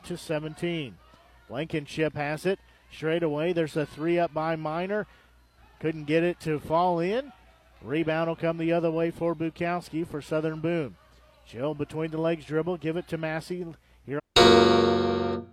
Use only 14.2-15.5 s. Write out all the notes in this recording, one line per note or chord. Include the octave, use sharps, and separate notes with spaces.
C#2 F#2 A#3 B4 C#5 A#5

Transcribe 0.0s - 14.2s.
to 17. Blankenship has it. Straight away, there's a three up by Miner. Couldn't get it to fall in. Rebound will come the other way for Bukowski for Southern Boone. She'll between the legs dribble, give it to Massey here